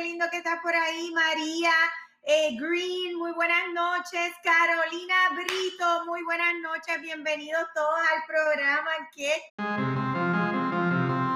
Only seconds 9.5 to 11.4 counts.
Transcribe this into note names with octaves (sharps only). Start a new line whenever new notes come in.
G#3
C3
C4
F3
G#3
C4
F3
C3
C4